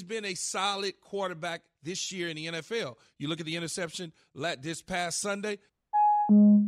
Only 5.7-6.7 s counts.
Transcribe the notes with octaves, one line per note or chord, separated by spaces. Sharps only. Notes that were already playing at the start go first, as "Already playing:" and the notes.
G#5
G#3